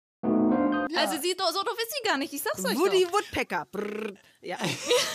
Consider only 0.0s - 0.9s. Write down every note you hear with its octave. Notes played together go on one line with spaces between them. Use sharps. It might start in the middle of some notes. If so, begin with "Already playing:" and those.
A3 B3 D#4 F#4
D4 C5 F5
D#6 G6